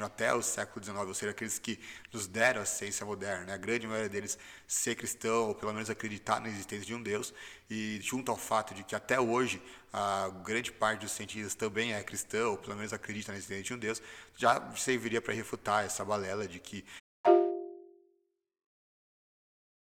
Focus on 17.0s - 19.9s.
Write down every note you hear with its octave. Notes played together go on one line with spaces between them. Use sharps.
F4 G4 D#5 F5 A#5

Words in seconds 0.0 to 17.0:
até o século XIX, ou seja, aqueles que nos deram a ciência moderna, né, a grande maioria deles ser cristão, ou pelo menos acreditar na existência de um Deus, e junto ao fato de que até hoje a grande parte dos cientistas também é cristão, ou pelo menos acredita na existência de um Deus, já serviria para refutar essa balela de que